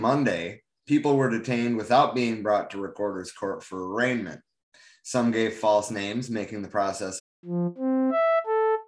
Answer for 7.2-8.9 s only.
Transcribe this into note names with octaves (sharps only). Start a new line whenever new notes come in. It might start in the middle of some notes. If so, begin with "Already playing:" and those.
F3
C4
E5
A4